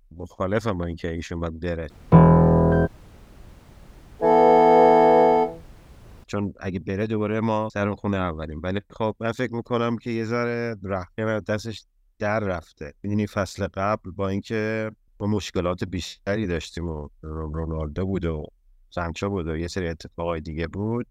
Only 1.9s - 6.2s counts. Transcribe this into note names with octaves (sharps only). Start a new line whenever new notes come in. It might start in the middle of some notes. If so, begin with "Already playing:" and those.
E1
G6
E3 B3 A4